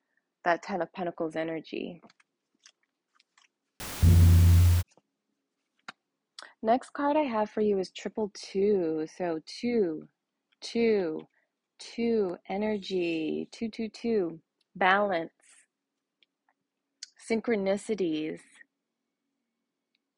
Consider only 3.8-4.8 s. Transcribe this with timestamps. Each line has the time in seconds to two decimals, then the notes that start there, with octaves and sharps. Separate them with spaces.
4.02 F2 E3 A#3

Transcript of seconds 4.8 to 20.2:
Next card I have for you is triple two. So two, two, two, energy, two, two, two, balance, synchronicities.